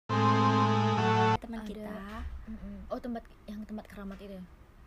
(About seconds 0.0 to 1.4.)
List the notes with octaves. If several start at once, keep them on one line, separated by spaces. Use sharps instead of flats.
A2 G#3 C4
A2 F#3 A3